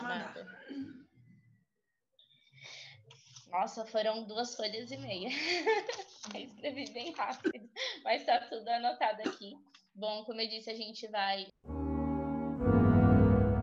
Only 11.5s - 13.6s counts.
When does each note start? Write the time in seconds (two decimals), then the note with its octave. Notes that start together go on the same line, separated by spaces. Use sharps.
11.65 D#2 C#4
12.59 F#1 C#2 G#2 E3 A#3 B3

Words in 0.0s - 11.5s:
mandar. amada. Nossa, foram duas folhas e meia. Escrevi bem rápido, mas tá tudo anotado aqui. Bom, como eu disse, a gente vai